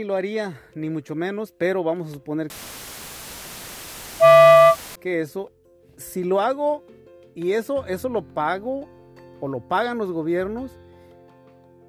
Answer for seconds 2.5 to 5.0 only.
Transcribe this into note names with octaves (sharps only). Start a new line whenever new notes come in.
E5 D6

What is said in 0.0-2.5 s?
lo haría, ni mucho menos, pero vamos a suponer